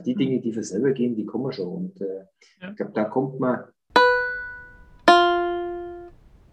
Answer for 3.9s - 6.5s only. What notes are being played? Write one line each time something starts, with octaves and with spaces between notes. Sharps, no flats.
B4
F4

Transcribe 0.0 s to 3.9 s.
die Dinge, die für selber gehen, die kommen schon. Und ja. ich glaube, da kommt man